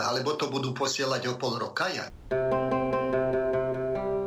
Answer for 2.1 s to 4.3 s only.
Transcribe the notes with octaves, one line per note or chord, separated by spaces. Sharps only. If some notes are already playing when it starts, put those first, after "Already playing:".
C3
C4
C4
C4
C3
C3
C3
C3
G3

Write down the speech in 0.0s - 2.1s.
Alebo to budú posielať o pol roka, ja